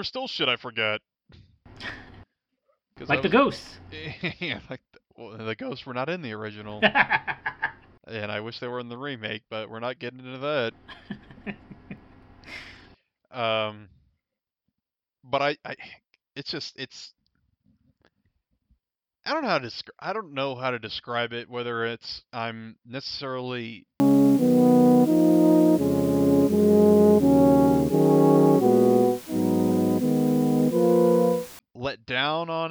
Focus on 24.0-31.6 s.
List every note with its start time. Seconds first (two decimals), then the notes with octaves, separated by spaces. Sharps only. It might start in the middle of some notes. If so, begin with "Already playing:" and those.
Already playing: C#3 G#3 C#4
24.36 D#3 F#3 B3
25.07 F3 A#3 D#4
25.77 F2 C#3 G#3 C#4
26.48 F#2 F3 G#3
27.18 D#2 C#3 F#3 C#4
27.89 D#3 F#3 C#4 G#4
28.59 A#2 G#3 B3 F#4 B4
29.29 G#2 F#3 B3 D#4
30.00 D#3 G#3 B3
30.71 F3 A#3 F4 B4